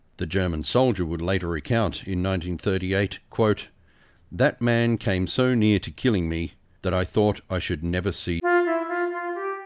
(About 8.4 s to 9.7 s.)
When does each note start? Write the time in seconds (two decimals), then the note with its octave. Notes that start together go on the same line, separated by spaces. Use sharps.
8.42 F4
8.66 E4
8.88 F4
9.12 F4
9.35 G4